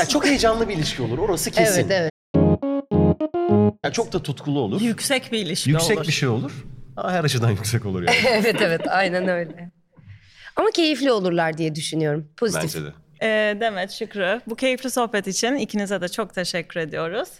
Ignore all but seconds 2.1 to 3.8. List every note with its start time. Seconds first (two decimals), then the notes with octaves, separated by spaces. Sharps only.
2.34 F2 D#3 G#3 C#4
2.63 C#4
2.91 F2 D#3 G#3
3.20 D#4
3.34 F4
3.49 G#2 G#3